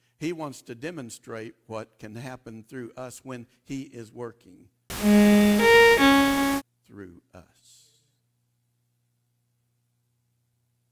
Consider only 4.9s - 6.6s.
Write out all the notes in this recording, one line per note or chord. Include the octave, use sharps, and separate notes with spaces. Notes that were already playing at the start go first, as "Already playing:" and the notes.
G#3
A#4
C#4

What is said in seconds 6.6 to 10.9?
through us.